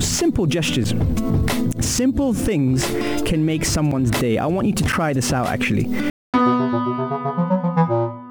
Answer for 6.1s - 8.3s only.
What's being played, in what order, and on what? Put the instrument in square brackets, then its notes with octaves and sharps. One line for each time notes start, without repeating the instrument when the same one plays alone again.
[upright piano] B3
[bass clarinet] B2
C3
A#2
B2
C3
C#3
C#3
F3
F#3
F3
E3
A#2